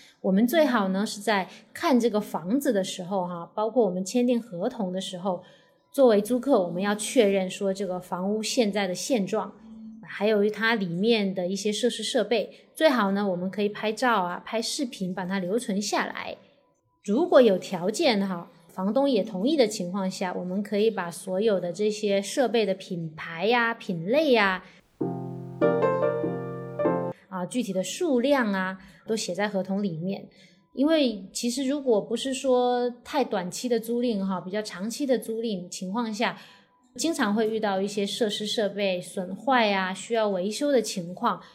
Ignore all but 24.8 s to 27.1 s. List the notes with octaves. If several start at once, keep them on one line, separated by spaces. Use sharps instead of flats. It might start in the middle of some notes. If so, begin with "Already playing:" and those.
C3 F3
C3 F3 A#4 D5
A4 C5
A#4 D5
C3 F3
D5
C3 F3 A4 C5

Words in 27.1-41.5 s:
啊具体的数量啊，都写在合同里面。因为其实如果不是说太短期的租赁哈，比较长期的租赁情况下。经常会遇到一些设施设备损坏呀，需要维修的情况。